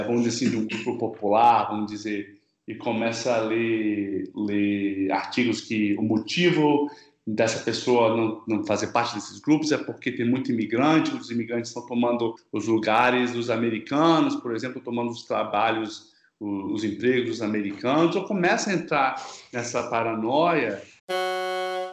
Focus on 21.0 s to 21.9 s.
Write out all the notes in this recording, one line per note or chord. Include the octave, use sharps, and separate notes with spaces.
F#3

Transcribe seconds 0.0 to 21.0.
vamos dizer assim, um grupo popular, vamos dizer, e começa a ler, ler artigos que o motivo dessa pessoa não, não fazer parte desses grupos é porque tem muito imigrante, os imigrantes estão tomando os lugares dos americanos, por exemplo, tomando os trabalhos, os, os empregos dos americanos, ou começa a entrar nessa paranoia